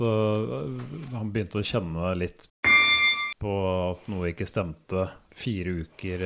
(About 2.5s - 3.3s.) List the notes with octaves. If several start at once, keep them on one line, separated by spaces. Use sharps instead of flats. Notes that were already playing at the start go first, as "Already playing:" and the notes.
D6 C7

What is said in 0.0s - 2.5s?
øh, Han begynte å kjenne litt